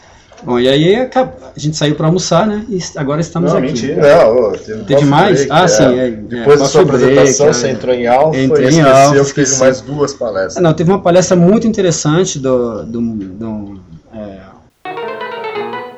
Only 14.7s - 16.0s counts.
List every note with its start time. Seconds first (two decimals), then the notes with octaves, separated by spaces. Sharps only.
14.85 D#3 F#4
14.97 A#4
15.03 A3
15.08 C5
15.20 A3 B4
15.32 A#4
15.38 F#3
15.44 A4
15.55 A#2 G#4
15.73 B3 B4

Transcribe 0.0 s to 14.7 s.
Bom, e aí a gente saiu para almoçar, né? E agora estamos Não, aqui. mentira. Não, ô, teve, mais? break, Ah, sim, é, é, Depois da sua break, apresentação, é. você entrou em alfa Entrei e em esqueceu alfa, que teve mais duas palestras. Não, teve uma palestra muito interessante do, do, do, é,